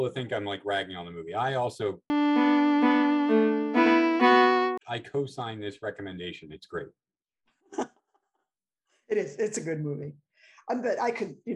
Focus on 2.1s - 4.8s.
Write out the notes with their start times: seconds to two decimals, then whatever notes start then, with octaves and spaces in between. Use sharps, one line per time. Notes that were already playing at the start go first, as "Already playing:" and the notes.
Already playing: D4
2.36 B3
2.82 B3
3.29 A3
3.75 B3 E4
4.21 B3 F#4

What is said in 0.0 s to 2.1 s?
to think I'm like ragging on the movie. I also